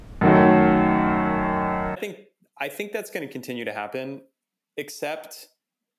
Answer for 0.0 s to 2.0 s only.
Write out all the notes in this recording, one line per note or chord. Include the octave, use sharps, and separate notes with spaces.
F#2 D#3 F#3 A3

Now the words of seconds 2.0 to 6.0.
think I think that's going to continue to happen, except